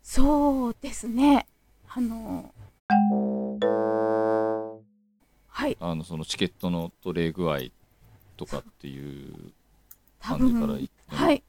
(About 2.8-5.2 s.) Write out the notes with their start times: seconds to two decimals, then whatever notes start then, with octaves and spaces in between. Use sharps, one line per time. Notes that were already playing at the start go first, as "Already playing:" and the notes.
2.90 G#3 F#5 G5
3.11 C2
3.62 A2 B4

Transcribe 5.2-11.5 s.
はい。あのそのチケットの取れ具合とかっていう多感じからはい。